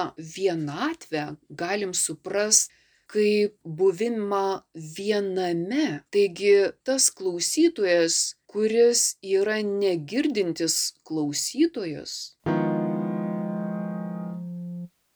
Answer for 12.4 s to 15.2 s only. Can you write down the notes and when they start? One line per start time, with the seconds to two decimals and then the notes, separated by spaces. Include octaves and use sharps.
12.46 D#3 F3 G#3 B3 E4 F4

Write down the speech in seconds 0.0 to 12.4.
vienatvę galim suprast kaip buvimą viename. Taigi tas klausytojas, kuris yra negirdintis klausytojas,